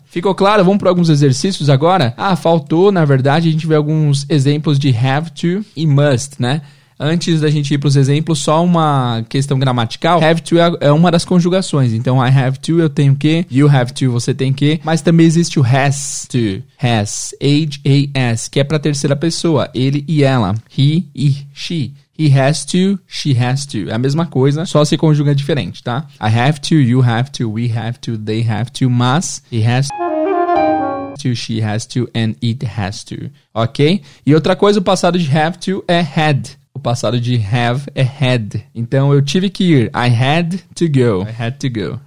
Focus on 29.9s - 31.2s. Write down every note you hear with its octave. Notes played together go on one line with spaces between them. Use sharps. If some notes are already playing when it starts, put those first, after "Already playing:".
Already playing: G#5
F4
D#4
G4
F4
F4
D#4 G5
C#4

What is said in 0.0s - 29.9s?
Ficou claro? Vamos para alguns exercícios agora? Ah, faltou, na verdade, a gente vê alguns exemplos de have to e must, né? Antes da gente ir para os exemplos, só uma questão gramatical. Have to é, é uma das conjugações. Então, I have to, eu tenho que. You have to, você tem que. Mas também existe o has to. Has. H-A-S. Que é para terceira pessoa. Ele e ela. He e she. He has to, she has to. É a mesma coisa, só se conjuga diferente, tá? I have to, you have to, we have to, they have to, mas he has